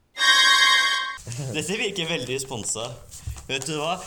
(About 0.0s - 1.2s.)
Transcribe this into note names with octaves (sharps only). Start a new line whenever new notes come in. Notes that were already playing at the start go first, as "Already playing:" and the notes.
C6 C#6 G6 G#6 A#6 C7